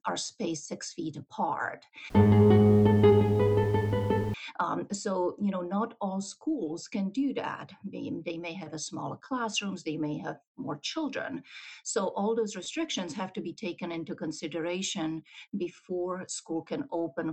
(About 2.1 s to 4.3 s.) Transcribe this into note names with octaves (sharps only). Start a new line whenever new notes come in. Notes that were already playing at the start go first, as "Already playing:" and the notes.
G#2 G#3 A4
G#4
F#4
A4
G#4
G#4
B4
A4
A4
B4
A4